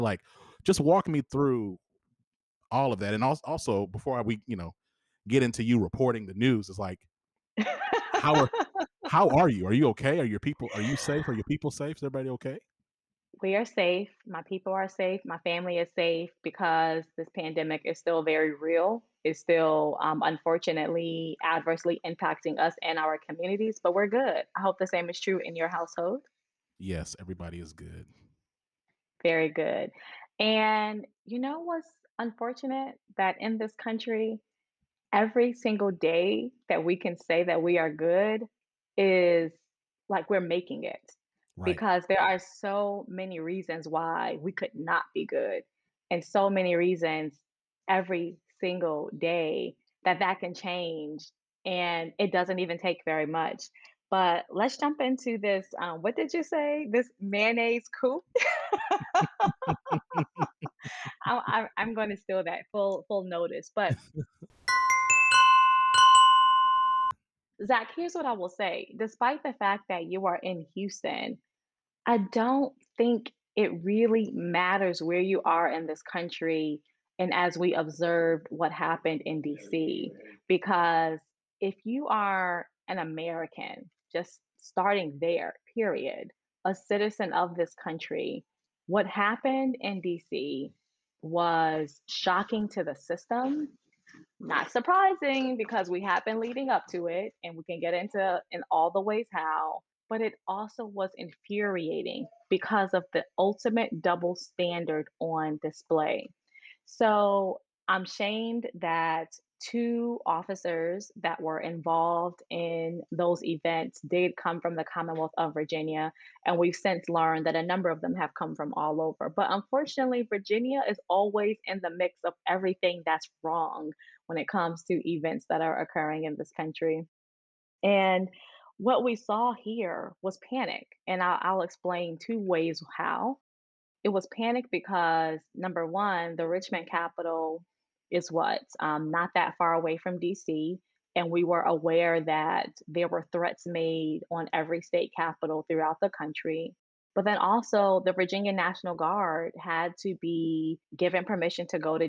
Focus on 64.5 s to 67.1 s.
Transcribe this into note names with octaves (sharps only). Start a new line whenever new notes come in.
C6 F#6 B6
C7
E7
C6 F#6 F#7
C6 F#6 F#7
F#7